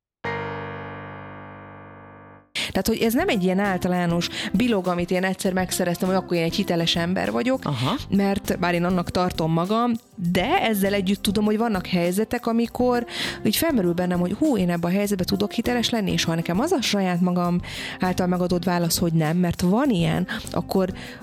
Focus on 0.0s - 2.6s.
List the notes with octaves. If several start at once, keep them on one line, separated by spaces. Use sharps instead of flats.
G1 A#4 A#6 C7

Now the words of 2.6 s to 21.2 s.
Tehát, hogy ez nem egy ilyen általános bilog, amit én egyszer megszereztem, hogy akkor én egy hiteles ember vagyok, Aha. mert bár én annak tartom magam, de ezzel együtt tudom, hogy vannak helyzetek, amikor így felmerül bennem, hogy hú, én ebben a helyzetben tudok hiteles lenni, és ha nekem az a saját magam által megadott válasz, hogy nem, mert van ilyen, akkor